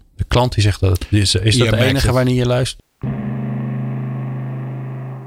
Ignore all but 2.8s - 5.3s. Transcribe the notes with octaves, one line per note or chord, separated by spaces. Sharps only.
C3 G#3 A#3